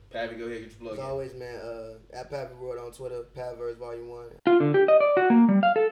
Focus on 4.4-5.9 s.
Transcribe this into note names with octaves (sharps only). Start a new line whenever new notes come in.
F4
D3
G4
D#5
D5
F#4
A#3
G3
F5
A4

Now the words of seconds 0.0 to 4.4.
Pappy, go ahead. Get your plug As in. always, man. Uh, at Pappy World on Twitter, Patverse Volume One.